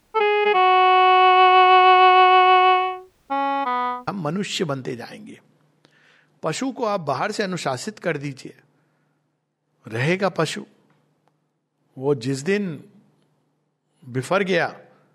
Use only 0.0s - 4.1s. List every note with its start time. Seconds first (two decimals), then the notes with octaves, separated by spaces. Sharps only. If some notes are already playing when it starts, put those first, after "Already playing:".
0.15 A4
0.20 G#4
0.45 G#4
0.54 F#4
3.31 C#4
3.66 B3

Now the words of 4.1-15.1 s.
हम मनुष्य बनते जाएँगे। पशु को आप बाहर से अनुशासित कर दीजिए। रहेगा पशु। वो जिस दिन बिफर गया